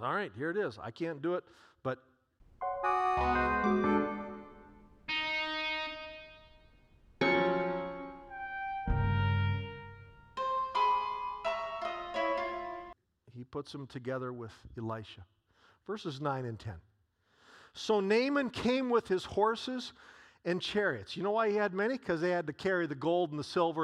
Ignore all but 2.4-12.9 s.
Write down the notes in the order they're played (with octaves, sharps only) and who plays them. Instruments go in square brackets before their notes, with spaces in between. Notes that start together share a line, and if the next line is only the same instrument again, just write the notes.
[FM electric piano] C#5 F#5 C6
[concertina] F#4 D#6 [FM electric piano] G#5 D6
[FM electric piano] C#2 A#5 [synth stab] G#3 B3
[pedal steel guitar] C5
[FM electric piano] G#3 F#4 [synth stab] D6
[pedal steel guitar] D4 [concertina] A4
[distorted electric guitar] D#4
[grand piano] F3 F#3 [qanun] C#4 C#6
[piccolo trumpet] G5
[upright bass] G2 C#3 [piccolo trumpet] A#4
[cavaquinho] C5
G#4 B5 C6 D6
E5 A#5 C#6
F4 D#5
E4 C#5
F4